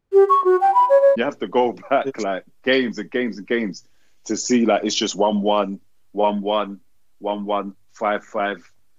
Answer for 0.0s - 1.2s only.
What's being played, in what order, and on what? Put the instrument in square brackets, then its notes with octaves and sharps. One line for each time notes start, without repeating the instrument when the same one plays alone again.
[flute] G4
C#6
F#4
G5
B5
C#5
C#5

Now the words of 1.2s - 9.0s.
you have to go back like games and games and games to see like it's just one one, one one, one one, five five,